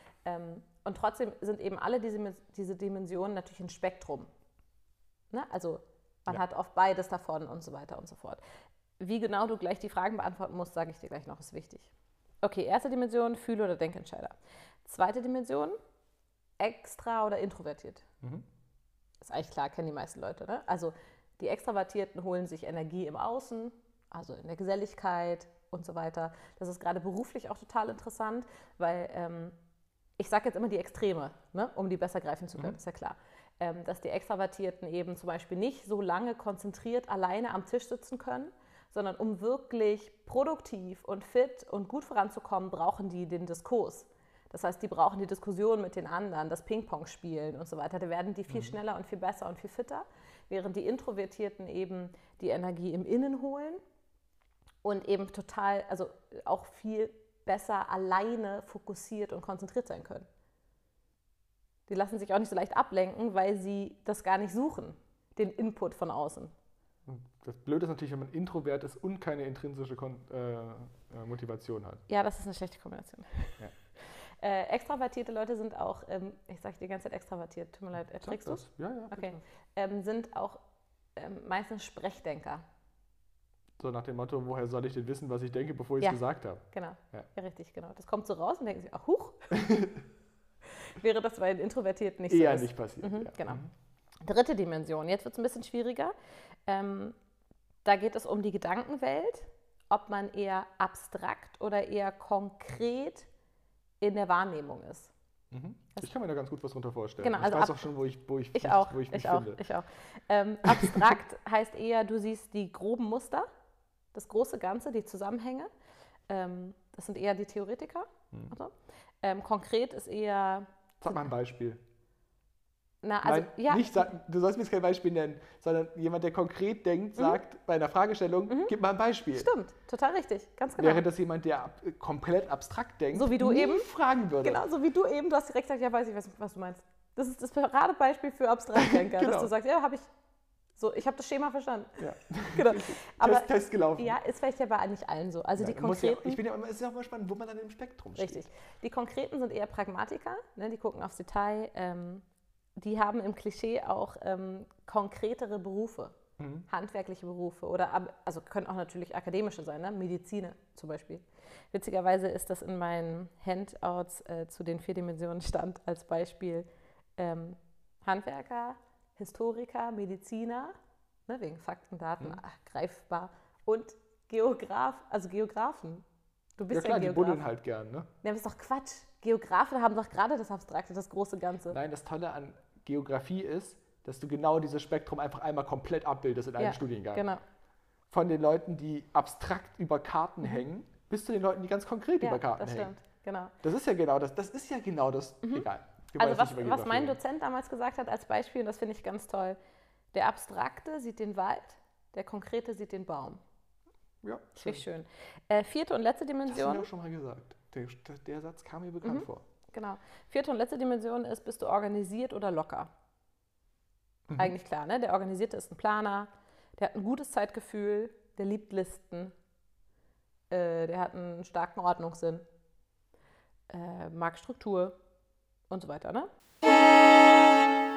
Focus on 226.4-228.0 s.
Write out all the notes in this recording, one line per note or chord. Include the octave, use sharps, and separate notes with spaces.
C#4 D#4 A4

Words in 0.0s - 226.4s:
Ähm, und trotzdem sind eben alle diese, diese Dimensionen natürlich ein Spektrum. Ne? Also man Ja. hat oft beides davon und so weiter und so fort. Wie genau du gleich die Fragen beantworten musst, sage ich dir gleich noch, ist wichtig. Okay, erste Dimension, Fühle- oder Denkentscheider. Zweite Dimension, extra oder introvertiert. Ist eigentlich klar, kennen die meisten Leute. Ne? Also die Extravertierten holen sich Energie im Außen, also in der Geselligkeit und so weiter. Das ist gerade beruflich auch total interessant, weil ähm, ich sage jetzt immer die Extreme, ne? um die besser greifen zu können, ist ja klar. Ähm, dass die Extravertierten eben zum Beispiel nicht so lange konzentriert alleine am Tisch sitzen können, sondern um wirklich produktiv und fit und gut voranzukommen, brauchen die den Diskurs. Das heißt, die brauchen die Diskussion mit den anderen, das Ping-Pong spielen und so weiter. Da werden die viel schneller und viel besser und viel fitter, während die Introvertierten eben die Energie im Innen holen und eben total, also auch viel besser alleine fokussiert und konzentriert sein können. Die lassen sich auch nicht so leicht ablenken, weil sie das gar nicht suchen, den Input von außen. Und Das Blöde ist natürlich, wenn man introvert ist und keine intrinsische Kon äh, äh, Motivation hat. Ja, das ist eine schlechte Kombination. Ja. Äh, extravertierte Leute sind auch, ähm, ich sage die ganze Zeit extravertiert, tut mir leid, erträgst du das? Ja, ja. Okay. Ähm, sind auch ähm, meistens Sprechdenker. So nach dem Motto, woher soll ich denn wissen, was ich denke, bevor ich es Ja. gesagt habe? Genau. Ja. Ja. richtig, genau. Das kommt so raus und denken sie, ach, huch. Wäre das bei den Introvertierten nicht Eher so ist. nicht passiert. Mhm, ja. Genau. Dritte Dimension. Jetzt wird es ein bisschen schwieriger. Ähm, da geht es um die Gedankenwelt, ob man eher abstrakt oder eher konkret in der Wahrnehmung ist. Ich kann mir da ganz gut was drunter vorstellen. Genau, also ich weiß auch schon, wo ich, wo ich, Ich mich- auch, wo ich mich ich auch, finde. ich auch. Ähm, abstrakt heißt eher, du siehst die groben Muster, das große Ganze, die Zusammenhänge. Ähm, das sind eher die Theoretiker. Hm. und so. Ähm, konkret ist eher, Sag mal ein Beispiel. Na, also, Nein, ja, nicht sag, du sollst mir jetzt kein Beispiel nennen, sondern jemand, der konkret denkt, sagt bei einer Fragestellung, gib mal ein Beispiel. Mhm. stimmt, total richtig, ganz genau. Wäre das jemand, der ab, komplett abstrakt denkt, So wie du eben. fragen würde. Genau, so wie du eben, du hast direkt gesagt, ja, weiß ich, was, was du meinst. Das ist das Paradebeispiel für Abstraktdenker, Genau. dass du sagst, ja, habe ich, so, ich habe das Schema verstanden. Ja. Genau. Aber Test, Test gelaufen. ja, ist vielleicht ja bei nicht allen so. Also die Ja, ja, konkreten, ich bin ja, immer- es ist ja auch mal spannend, wo man dann im Spektrum steht. Richtig. Die Konkreten sind eher Pragmatiker, ne, die gucken aufs Detail. Ähm, die haben im Klischee auch ähm, konkretere Berufe, Mhm. handwerkliche Berufe oder also können auch natürlich akademische sein, ne? Mediziner zum Beispiel. Witzigerweise ist das in meinen Handouts äh, zu den vier Dimensionen stand als Beispiel ähm, Handwerker, Historiker, Mediziner, ne, wegen Fakten, Daten, Mhm. ach, greifbar und Geograf, also Geografen. Du Ja bist klar, ja, die Geograf. buddeln halt gern, ne? Ja, aber ist doch Quatsch. Geografen haben doch gerade das Abstrakte, das große Ganze. Nein, das Tolle an Geografie ist, dass du genau dieses Spektrum einfach einmal komplett abbildest in einem ja, Studiengang. Genau. Von den Leuten, die abstrakt über Karten hängen, bis zu den Leuten, die ganz konkret Mhm. Ja, über Karten das hängen. stimmt. Genau. Das ist ja genau das. Das ist ja genau das. Egal. Wir wollen Also was, was mein. Dozent damals gesagt hat als Beispiel, und das finde ich ganz toll, der Abstrakte sieht den Wald, der Konkrete sieht den Baum. Ja, Finde schön. ich schön. Äh, vierte und letzte Das hast du mir Dimension. auch schon mal gesagt. Der, der Satz kam mir bekannt Mhm. vor. Genau. Vierte und letzte Dimension ist, bist du organisiert oder locker? Mhm. Eigentlich klar, ne? Der Organisierte ist ein Planer, der hat ein gutes Zeitgefühl, der liebt Listen, äh, der hat einen starken Ordnungssinn, äh, mag Struktur und so weiter, ne?